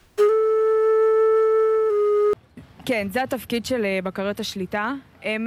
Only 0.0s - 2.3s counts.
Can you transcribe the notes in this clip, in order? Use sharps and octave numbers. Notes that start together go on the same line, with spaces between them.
G#4
A4
G#4